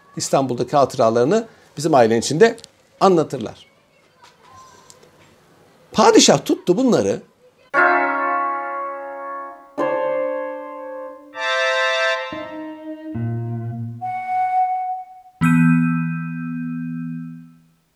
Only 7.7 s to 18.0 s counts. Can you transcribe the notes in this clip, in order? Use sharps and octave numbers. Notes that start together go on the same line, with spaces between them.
C#4 D#4 F4 E5
D4 C5 C#5
C5 E5 A5 A#5 D6
D#4
A#2
F#5
E3 B3 E6 G6 D#7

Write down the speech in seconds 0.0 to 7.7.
İstanbul'daki hatıralarını bizim ailenin içinde anlatırlar. Padişah tuttu bunları